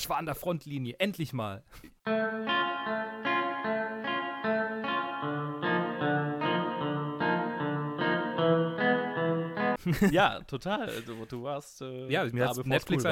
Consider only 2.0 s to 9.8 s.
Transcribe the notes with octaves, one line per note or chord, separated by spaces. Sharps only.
A3
C#4 F4
A3
C#4 F4
A3
C#4 F4
A3
C#4 F4
D3
F3 A#3 D#4
D3
F3 A#3 D#4
D3
F3 A#3 D#4
D3
F3 A#3 D#4
E3
G#3 B3
E3
G#3 B3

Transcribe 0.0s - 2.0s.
Ich war an der Frontlinie, endlich mal.